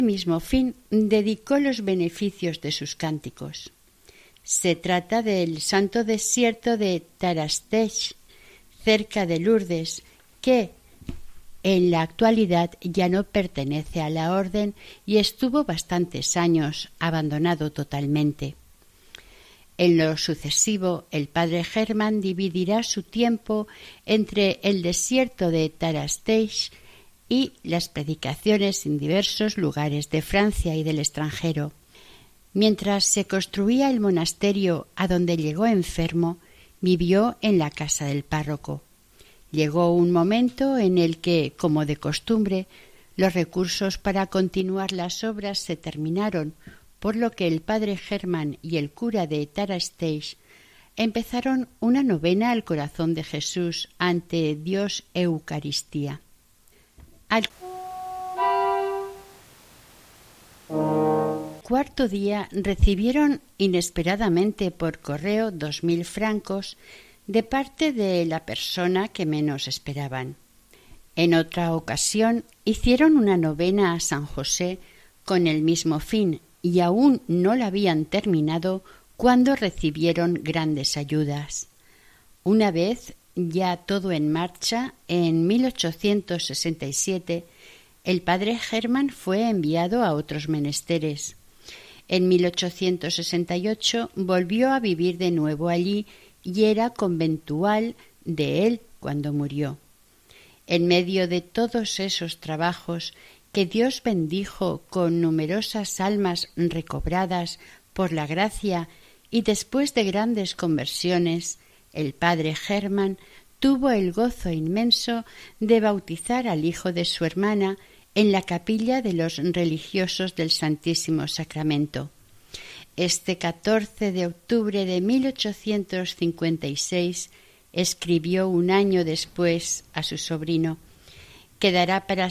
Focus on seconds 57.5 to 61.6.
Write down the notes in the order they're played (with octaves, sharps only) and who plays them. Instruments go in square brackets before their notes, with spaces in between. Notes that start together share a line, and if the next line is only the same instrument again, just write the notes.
[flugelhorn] F#4
[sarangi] G4 [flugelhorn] F5 [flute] B5
[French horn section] A2 D#3